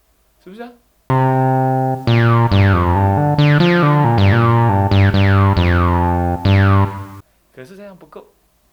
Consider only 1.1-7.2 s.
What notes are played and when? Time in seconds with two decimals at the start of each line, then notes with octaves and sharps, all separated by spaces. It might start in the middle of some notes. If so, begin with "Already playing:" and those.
Already playing: C3
2.07 A#2
2.52 G2
2.73 F2
2.95 G2
3.17 D3
3.38 D3
3.60 F3
3.83 D3
4.04 A#2
4.18 G2
4.32 A#2
4.69 G2
4.91 G2
5.14 G2
5.57 F2
6.45 G2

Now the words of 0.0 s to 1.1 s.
是不是？